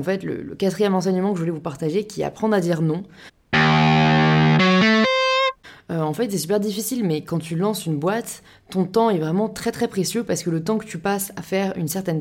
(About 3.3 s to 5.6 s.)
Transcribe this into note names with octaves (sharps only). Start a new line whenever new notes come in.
D#2
F#3
A3
C5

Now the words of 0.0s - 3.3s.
fait le, quatrième enseignement que je voulais vous partager qui est apprendre à dire non.